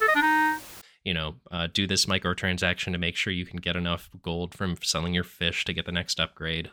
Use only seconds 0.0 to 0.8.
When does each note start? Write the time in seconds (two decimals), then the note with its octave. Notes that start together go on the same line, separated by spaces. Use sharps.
0.01 A4
0.08 D#5
0.15 D4
0.22 D#4